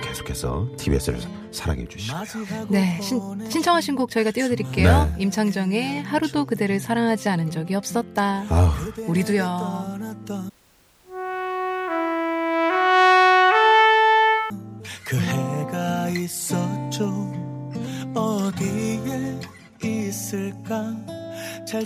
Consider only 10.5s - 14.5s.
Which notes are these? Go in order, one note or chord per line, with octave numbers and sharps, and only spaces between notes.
F#4
E4
F#4
A4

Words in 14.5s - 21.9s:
그 해가 있었죠 어디에 있을까 잘